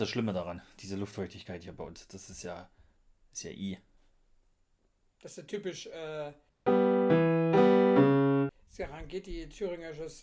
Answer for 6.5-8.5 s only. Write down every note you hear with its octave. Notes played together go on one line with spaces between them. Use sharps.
G3 B3
E3
G3 B3
C#3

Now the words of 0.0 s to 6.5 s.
das Schlimme daran, diese Luftfeuchtigkeit hier bei uns. Das ist ja, ist ja I. Das ist ja typisch äh,